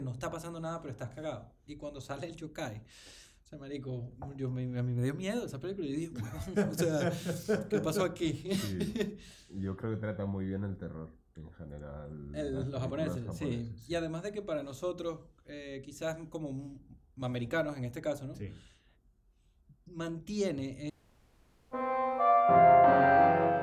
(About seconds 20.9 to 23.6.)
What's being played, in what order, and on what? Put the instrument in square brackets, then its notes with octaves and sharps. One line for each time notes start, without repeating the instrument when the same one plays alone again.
[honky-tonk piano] B3 [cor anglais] C4
[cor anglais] D5 [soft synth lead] F5
[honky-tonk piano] E2 D#5 [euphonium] C3 [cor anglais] F4
[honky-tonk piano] F#2 C#3 [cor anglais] G4
[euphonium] E3